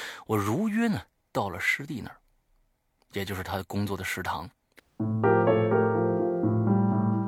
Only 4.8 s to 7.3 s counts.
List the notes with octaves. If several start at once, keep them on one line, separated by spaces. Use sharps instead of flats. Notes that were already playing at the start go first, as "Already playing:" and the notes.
A2
F3 G4 A#4
A2 A4 C#5
A3 G4 A#4
F3
F3
A2
G3
A2